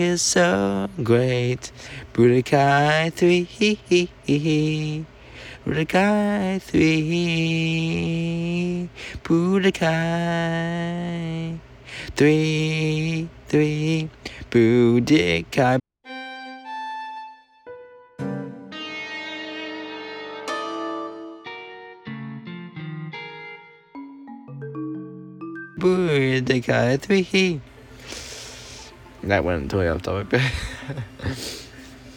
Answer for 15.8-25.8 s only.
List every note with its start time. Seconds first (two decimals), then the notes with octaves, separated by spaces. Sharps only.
16.05 C4 G5
16.65 A5
17.67 B4
18.19 C#3 G3 A#3 B4
18.72 D2 G2 D#4 A4
20.48 E4 D5 D#5
21.46 F#4 A#4
22.07 C#3 A3
22.47 F3
22.76 D#3 F3
23.13 G#4 A#4
23.95 C#4
24.28 A#3
24.48 C#3
24.62 A4
24.75 D#4
24.95 F#3
25.41 E4
25.55 G6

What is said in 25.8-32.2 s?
Budokai 3. That went totally off topic.